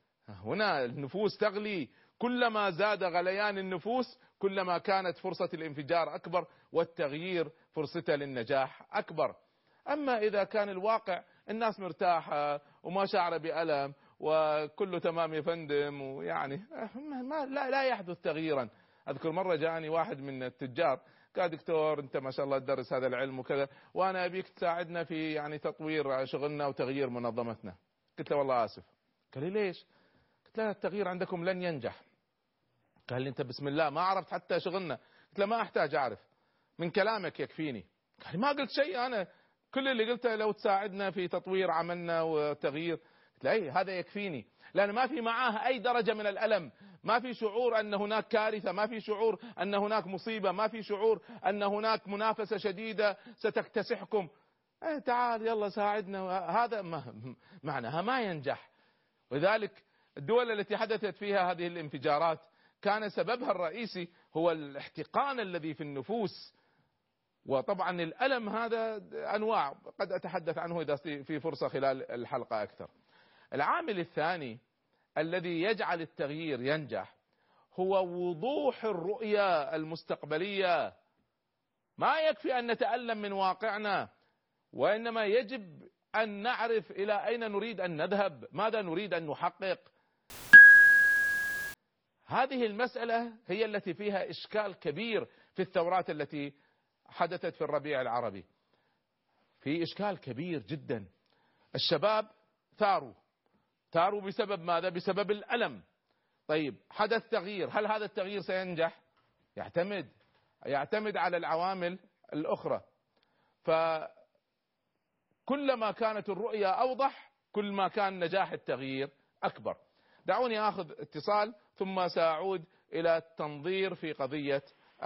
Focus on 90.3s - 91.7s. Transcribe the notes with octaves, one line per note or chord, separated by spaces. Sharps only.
G#6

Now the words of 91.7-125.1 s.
هذه المسألة هي التي فيها إشكال كبير في الثورات التي حدثت في الربيع العربي. في إشكال كبير جدا. الشباب ثاروا ثاروا بسبب ماذا؟ بسبب الألم. طيب حدث تغيير، هل هذا التغيير سينجح؟ يعتمد يعتمد على العوامل الأخرى. فكلما كانت الرؤيه أوضح كل ما كان نجاح التغيير أكبر. دعوني آخذ اتصال ثم سأعود إلى التنظير في قضية